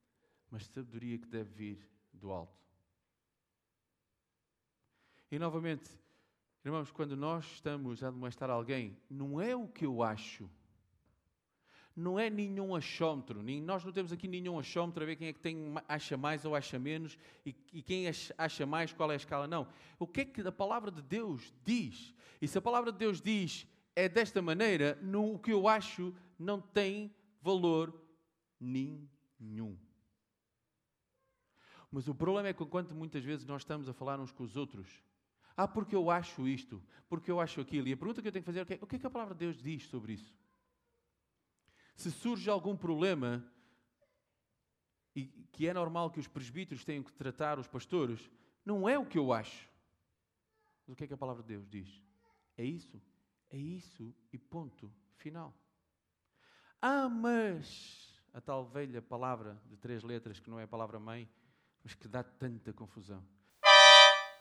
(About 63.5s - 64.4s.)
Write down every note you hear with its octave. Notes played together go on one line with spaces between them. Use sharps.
D5 D#5 G5 B5 D6